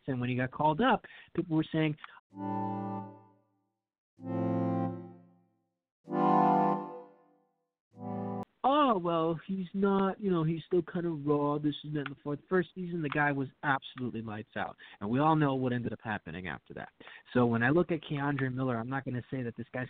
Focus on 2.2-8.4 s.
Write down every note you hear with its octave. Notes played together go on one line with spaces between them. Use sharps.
A2 G3 D4
A2 F3 C4
E3 G3 B3 D4 F4
A2 E3 G3 B3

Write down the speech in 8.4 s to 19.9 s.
oh well he's not you know he's still kind of raw this and that and the fourth. First season the guy was absolutely lights out and we all know what ended up happening after that. So when i look at K'Andre Miller i'm not going to say that this guy's